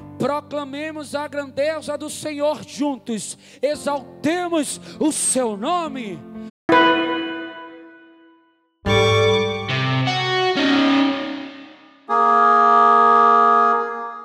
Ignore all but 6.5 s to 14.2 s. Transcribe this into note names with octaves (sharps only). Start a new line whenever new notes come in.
E4 B4
G#2 G3 A4 C#6 D6
C3
F#4
C#4 D#4
A#3 G#4